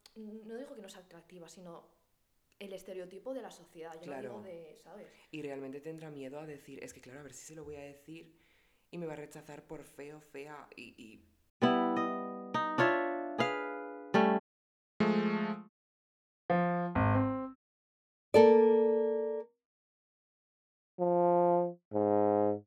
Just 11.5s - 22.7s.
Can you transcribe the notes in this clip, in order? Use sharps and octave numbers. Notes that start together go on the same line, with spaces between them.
G3 B3 E4
D#5
D#4
D4 F4 C#5 E5
G#4 B4 F5
G3 A3 C#4
F3 G#3 A3
F3
G#1
C4
A#3 A4 D5
F3
G#2